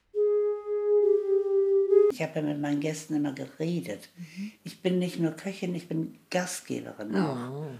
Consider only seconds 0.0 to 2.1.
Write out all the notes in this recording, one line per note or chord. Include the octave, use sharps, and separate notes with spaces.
G#4
G4
G#4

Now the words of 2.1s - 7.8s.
Ich habe ja mit meinen Gästen immer geredet. Ich bin nicht nur Köchin, ich bin Gastgeberin auch.